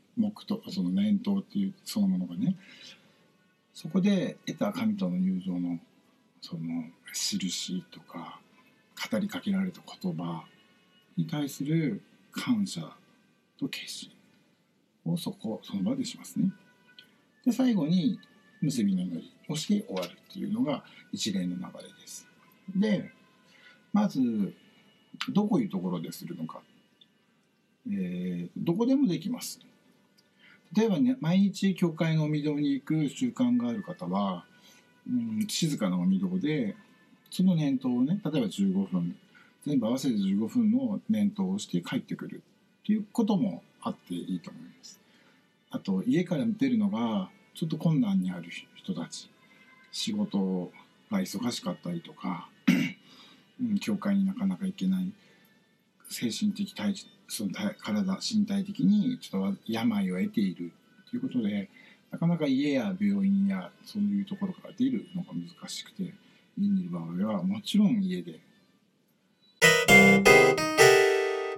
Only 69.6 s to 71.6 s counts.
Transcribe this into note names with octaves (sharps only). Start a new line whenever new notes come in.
A#4 B4 C#5 D#5 E5 B5
C2 E3 C#5 F5 C6
C3 D#3 B3 E4 G#4 C5
D#4
D#4 G4 A4 A#4 E5 F#5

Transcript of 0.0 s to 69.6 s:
目とその念頭っていうそのものがねそこで得た神との友情のその印とか語りかけられた言葉に対する感謝と決心をそこその場でしますね。で最後に結びの祈りをして終わるっていうのが一連の流れです。でまずどこいうところでするのか、えー、どこでもできます。例えばね毎日教会のお御堂に行く習慣がある方は、うん、静かなお御堂で その念頭をね例えば15分 全部合わせて15分の念頭をして帰ってくる っていうこともあっていいと思います。あと家から出るのがちょっと困難にある人たち仕事が忙しかったりとか、うん、教会になかなか行けない精神的体その体身体的にちょっと病を得ているということでなかなか家や病院やそういうところから出るのが難しくて家にいる場合はもちろん家で